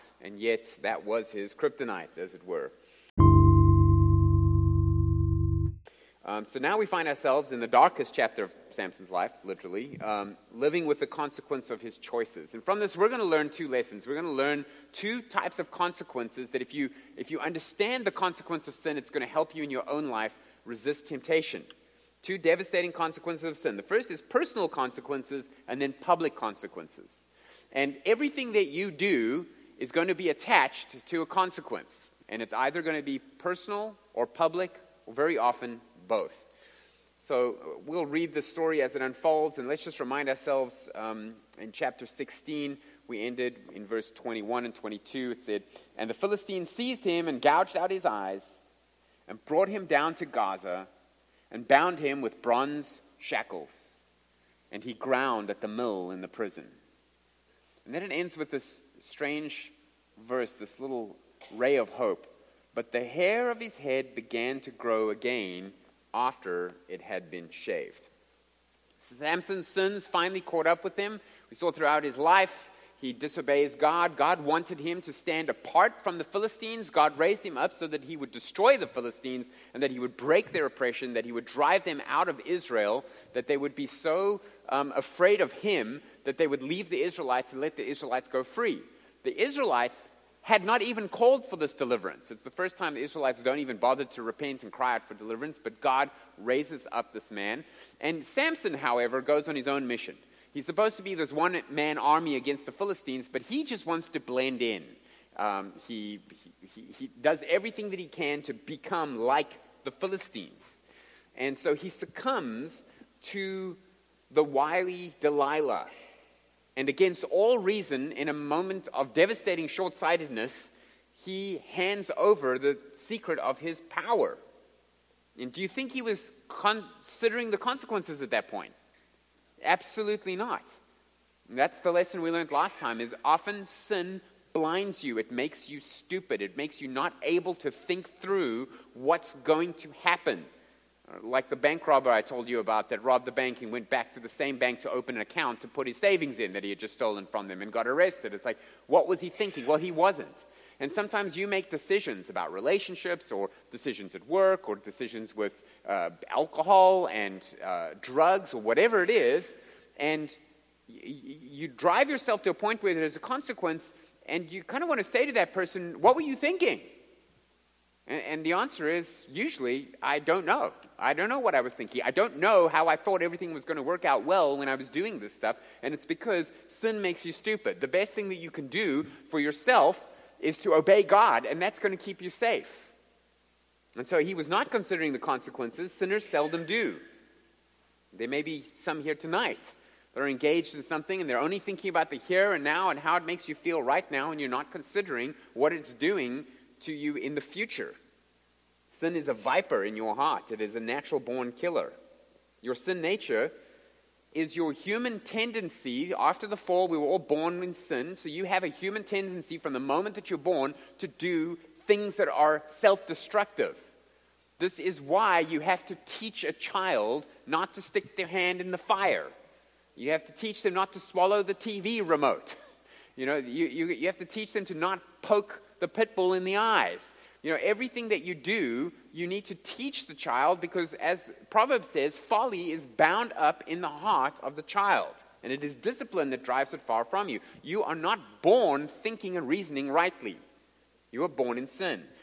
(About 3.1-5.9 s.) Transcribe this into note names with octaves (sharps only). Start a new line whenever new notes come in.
G1 D2 G2 D3 E4 C6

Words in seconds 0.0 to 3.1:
and yet that was his kryptonite, as it were.